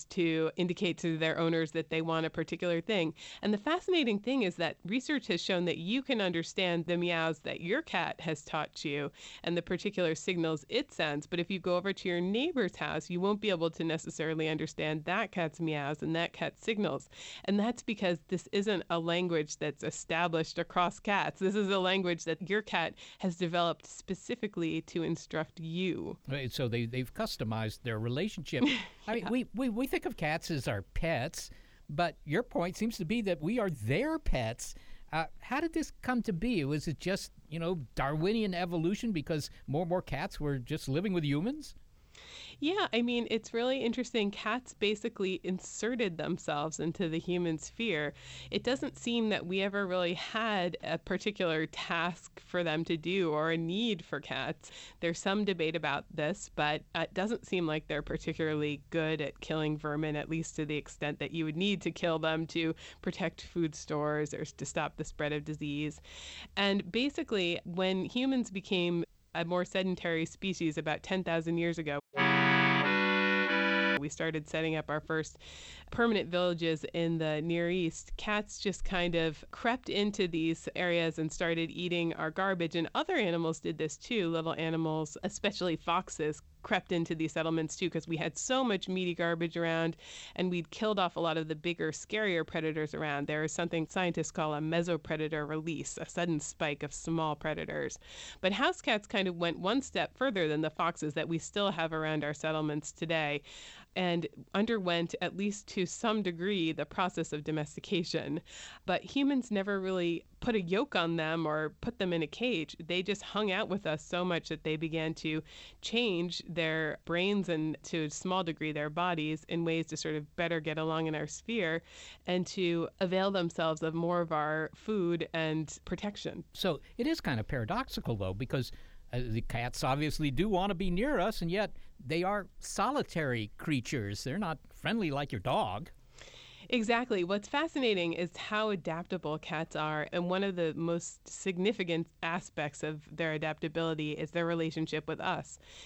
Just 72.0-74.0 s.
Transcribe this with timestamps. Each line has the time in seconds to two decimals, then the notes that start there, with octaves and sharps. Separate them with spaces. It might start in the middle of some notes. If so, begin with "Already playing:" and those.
72.15 C#3 F#3 B3 E4 G4
72.81 G3 D4 F#4 B4
73.46 G3 C#4 E4 B4 D5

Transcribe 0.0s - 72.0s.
to indicate to their owners that they want a particular thing. And the fascinating thing is that research has shown that you can understand the meows that your cat has taught you and the particular signals it sends. But if you go over to your neighbor's house, you won't be able to necessarily understand that cat's meows and that cat's signals. And that's because this isn't a language that's established across cats. This is a language that your cat has developed specifically to instruct you. Right, so they, they've customized their relationship. I mean, we, we, we think of cats as our pets, but your point seems to be that we are their pets. Uh, how did this come to be? Was it just, you know, Darwinian evolution because more and more cats were just living with humans? Yeah, I mean, it's really interesting. Cats basically inserted themselves into the human sphere. It doesn't seem that we ever really had a particular task for them to do or a need for cats. There's some debate about this, but it doesn't seem like they're particularly good at killing vermin, at least to the extent that you would need to kill them to protect food stores or to stop the spread of disease. And basically, when humans became a more sedentary species about 10,000 years ago.